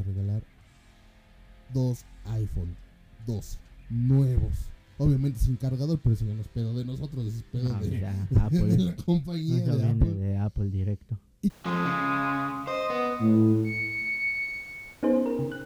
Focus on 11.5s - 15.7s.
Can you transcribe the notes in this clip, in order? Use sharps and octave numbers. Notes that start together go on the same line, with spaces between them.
F2 F3 G#3
C#3
C5 D#5
B3
A2
C#7
B3 C#4 D#4 G#4 C5
A#4
C#3
F#6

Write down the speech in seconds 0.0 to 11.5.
regalar dos iPhone 12 nuevos. Obviamente sin cargador, pero eso no es pedo de nosotros, es pedo Ah, de, mira, de Apple. la compañía de Apple. de Apple directo. ¿Y